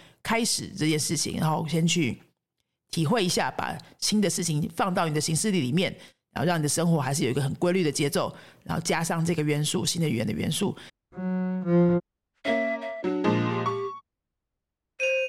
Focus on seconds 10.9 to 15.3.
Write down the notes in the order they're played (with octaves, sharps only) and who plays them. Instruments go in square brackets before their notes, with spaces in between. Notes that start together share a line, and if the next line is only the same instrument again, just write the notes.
[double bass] F#3
F3
[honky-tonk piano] A#3 C#4 [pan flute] E5
[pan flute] E5
[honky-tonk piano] F#3 [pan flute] D4
[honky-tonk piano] A#2 F3 G#3
[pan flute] G4
[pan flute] G4 [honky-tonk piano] C#6
[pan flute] C5 [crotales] D#7 F7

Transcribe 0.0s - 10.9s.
开始这件事情，然后先去体会一下，把新的事情放到你的行事历里面。然后让你的生活还是有一个很规律的节奏，然后加上这个元素，新的语言的元素，